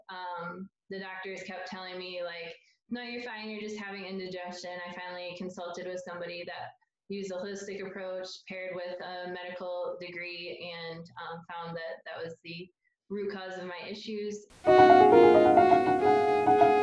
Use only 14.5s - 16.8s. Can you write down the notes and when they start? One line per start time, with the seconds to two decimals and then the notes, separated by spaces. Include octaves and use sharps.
14.66 F#4 D#5
14.78 F#5
14.90 F5
15.00 G#4
15.11 F4 A#4
15.23 G#4
15.34 D#5
15.45 F#5
15.56 F#4 F5
15.71 F5
15.86 F#5
16.01 G#4 F#5
16.46 G#4 F#5
16.61 F5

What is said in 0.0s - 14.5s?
Um, the doctors kept telling me like, no, you're fine. You're just having indigestion. I finally consulted with somebody that used a holistic approach paired with a medical degree and um, found that that was the root cause of my issues.